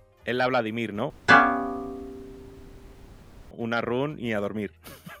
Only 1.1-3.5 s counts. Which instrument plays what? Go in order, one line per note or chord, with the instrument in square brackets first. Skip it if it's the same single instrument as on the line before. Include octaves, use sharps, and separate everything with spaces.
[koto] B3 C#4 E4 G4 D5 F5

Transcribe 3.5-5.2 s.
Una run y a dormir.